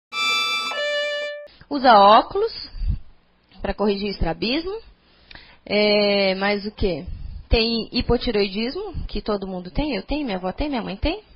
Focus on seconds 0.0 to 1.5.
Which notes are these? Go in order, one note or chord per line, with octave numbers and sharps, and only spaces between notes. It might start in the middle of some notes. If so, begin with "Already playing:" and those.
D6 E6
D5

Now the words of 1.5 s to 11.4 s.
usa óculos para corrigir o estrabismo. É, mais o que? Tem hipotiroidismo, que todo mundo tem, eu tenho, minha avó tem, minha mãe tem.